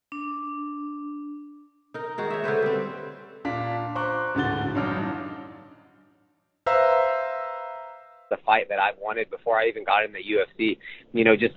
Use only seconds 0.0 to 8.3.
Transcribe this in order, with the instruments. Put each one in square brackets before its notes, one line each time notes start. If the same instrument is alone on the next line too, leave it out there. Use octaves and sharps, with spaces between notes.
[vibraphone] D4
[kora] D#4 A#4
D#3 G#3 F#4
C#5 E5
D3 C#4 B4 C5
G3 C4
[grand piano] A#2 D4 F5 B6
C5 A#5 C#6 D6 F#6
D1 G#2 D3 F#4 A6 G7
A1 G2 F#3 D4 D#4 F6
[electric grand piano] B4 C5 E5 F5 A#5 E6